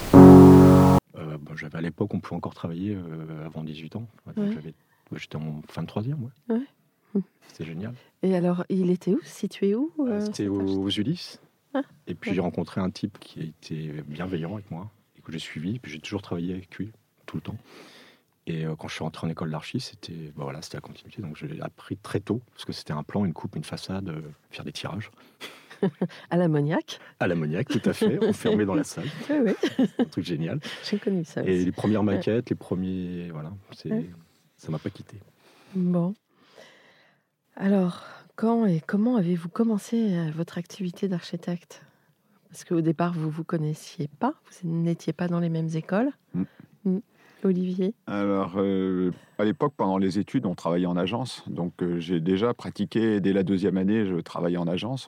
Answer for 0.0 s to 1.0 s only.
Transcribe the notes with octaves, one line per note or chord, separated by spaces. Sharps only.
F#2 C#3 F#3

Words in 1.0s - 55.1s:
Euh, bah, J'avais à l'époque, on pouvait encore travailler avant 18 ans. J'étais en fin de troisième, ouais. C'était génial. Et alors, il était où? Situé où C'était aux Ulysses. Et puis j'ai rencontré un type qui a été bienveillant avec moi et que j'ai suivi. Puis j'ai toujours travaillé avec lui tout le temps. Et euh, quand je suis rentré en école d'archi, c'était bah voilà, c'était la continuité. Donc j'ai appris très tôt parce que c'était un plan, une coupe, une façade, euh, faire des tirages. à l'ammoniac À l'ammoniac, tout à fait, enfermé dans la salle. Oui, oui. un truc génial. J'ai connu ça. Et les premières maquettes, les premiers, voilà, c'est, ça m'a pas quitté. Bon. Alors, quand et comment avez-vous commencé euh, votre activité d'architecte? Parce qu'au départ, vous ne vous connaissiez pas, vous n'étiez pas dans les mêmes écoles. Mm. Mm. Olivier? Alors, euh, à l'époque, pendant les études, on travaillait en agence. Donc, euh, j'ai déjà pratiqué, dès la deuxième année, je travaillais en agence.